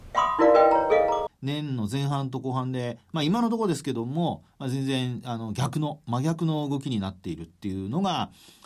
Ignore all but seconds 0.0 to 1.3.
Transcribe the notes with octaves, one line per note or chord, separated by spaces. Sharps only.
E5 F#5 B5 C6 D6 D#6
D#4 E4 F#4 A#4 D5 F5
F#4 A#4 B4 D#5 E5 G5
C#5 A#5
G#4 A4 D#5 F5
A#5 D6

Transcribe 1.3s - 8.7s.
年の前半と後半で、まあ今のところですけども、まあ、全然あの逆の、真逆の動きになっているっていうのが、